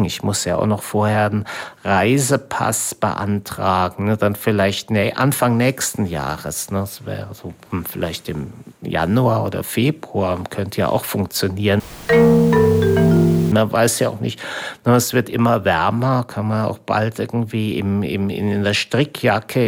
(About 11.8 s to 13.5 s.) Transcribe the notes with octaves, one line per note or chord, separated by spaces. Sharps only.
E3 A#3 A#4
G2 A4
G4
E3 A#3
F4